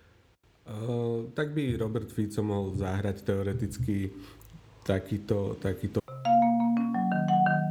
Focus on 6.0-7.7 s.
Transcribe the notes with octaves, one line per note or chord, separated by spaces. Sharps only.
C3
A#3 F5
A#3
A#3
C#4
F#3
D#3
F#3 F#5
D#3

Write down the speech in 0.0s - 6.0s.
Uh, tak by Robert Fico mohol zahrať teoreticky takýto, takýto